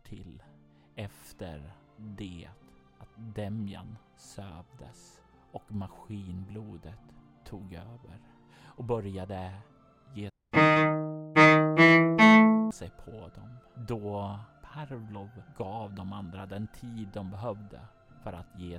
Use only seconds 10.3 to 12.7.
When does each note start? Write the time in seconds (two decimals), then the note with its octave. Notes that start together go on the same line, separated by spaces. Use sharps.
10.54 D#3
11.36 D#3
11.77 E3
12.18 A3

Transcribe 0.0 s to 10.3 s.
till efter det att Demjan sövdes och maskinblodet tog över och började ge